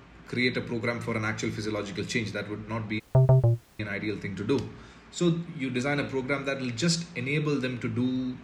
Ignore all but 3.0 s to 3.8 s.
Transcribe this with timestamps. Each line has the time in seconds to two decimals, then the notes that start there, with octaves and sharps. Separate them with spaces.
3.15 C3
3.29 C3
3.44 A#2